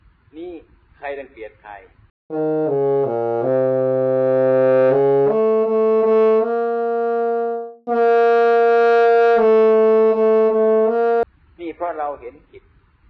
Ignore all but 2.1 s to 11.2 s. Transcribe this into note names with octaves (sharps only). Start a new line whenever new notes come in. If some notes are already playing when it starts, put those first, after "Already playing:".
D#3
C#3
A#2
C3
C#3
A3
A3
A3
A#3
A#3
A3
A3
A3
A#3